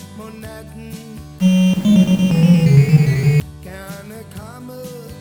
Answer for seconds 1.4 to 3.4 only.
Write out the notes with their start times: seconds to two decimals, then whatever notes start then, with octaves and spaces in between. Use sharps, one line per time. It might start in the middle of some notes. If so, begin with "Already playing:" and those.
Already playing: F#3
1.85 G#3
1.96 F#3
2.08 F#3
2.19 F#3
2.31 E3
2.43 F3
2.54 E3
2.66 C#3
2.77 D3
2.89 D#3
2.98 D3
3.07 C3
3.16 C#3
3.24 D3